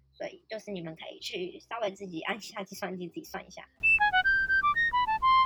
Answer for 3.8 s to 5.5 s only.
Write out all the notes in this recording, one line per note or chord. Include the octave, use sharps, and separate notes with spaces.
E7
G#5
F#5
G6
G6
D6
A#6
B5
A5
C6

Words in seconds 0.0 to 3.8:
所以就是你们可以去稍微自己按一下计算机自己算一下。